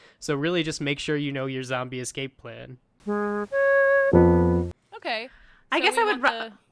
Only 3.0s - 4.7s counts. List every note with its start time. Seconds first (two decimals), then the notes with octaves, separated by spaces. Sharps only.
3.06 G#3
3.51 C#5
4.13 F2 B3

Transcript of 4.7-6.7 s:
Okay. I So guess I would want the,